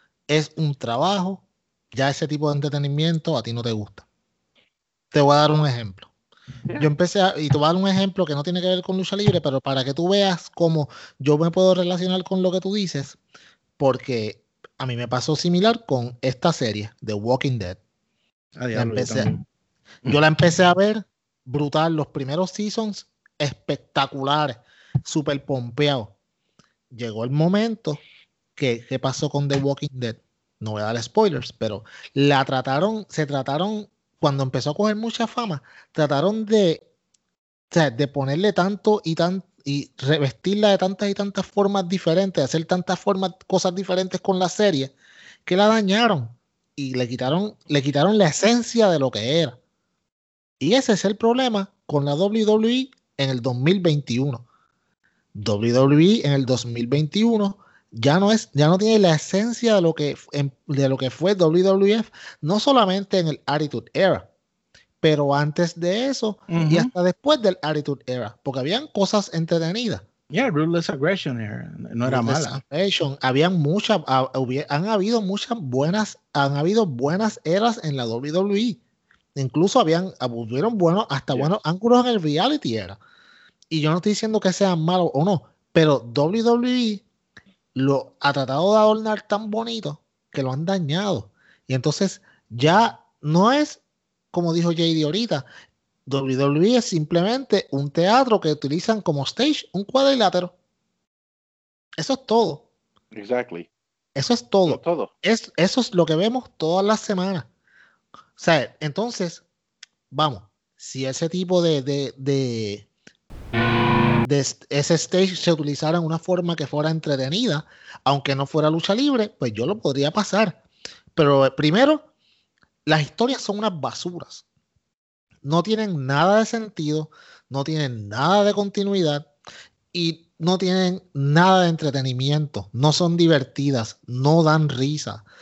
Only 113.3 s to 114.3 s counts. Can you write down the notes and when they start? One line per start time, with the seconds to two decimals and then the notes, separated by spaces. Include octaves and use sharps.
113.54 A#2 B4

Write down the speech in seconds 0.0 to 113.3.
es un trabajo, ya ese tipo de entretenimiento a ti no te gusta. Te voy a dar un ejemplo. Yo empecé a, y te voy a dar un ejemplo que no tiene que ver con lucha libre, pero para que tú veas cómo yo me puedo relacionar con lo que tú dices, porque a mí me pasó similar con esta serie, The Walking Dead. Ah, empecé, yo la empecé a ver brutal, los primeros seasons espectaculares, súper pompeado. Llegó el momento que, pasó con The Walking Dead. No voy a dar spoilers, pero la trataron, se trataron, cuando empezó a coger mucha fama, trataron de, de ponerle tanto y tan y revestirla de tantas y tantas formas diferentes, hacer tantas formas, cosas diferentes con la serie, que la dañaron y le quitaron, le quitaron la esencia de lo que era. Y ese es el problema con la WWE en el 2021. WWE en el 2021 ya no es, ya no tiene la esencia de lo que, de lo que fue WWF, no solamente en el Attitude Era, pero antes de eso y hasta después del Attitude Era, porque habían cosas entretenidas. Yeah, Ruthless Aggression era, no era mala. habían muchas, han habido muchas buenas, han habido buenas eras en la WWE. Incluso habían, abusieron buenos, hasta buenos ángulos en el reality era. Y yo no estoy diciendo que sean malos o no, pero WWE lo ha tratado de adornar tan bonito que lo han dañado. Y entonces ya no es, como dijo JD ahorita, WWE es simplemente un teatro que utilizan como stage, un cuadrilátero. Eso es todo. Exactly. Eso es todo. todo. Es, eso es lo que vemos todas las semanas. Sea, entonces, vamos, si ese tipo de, de, de,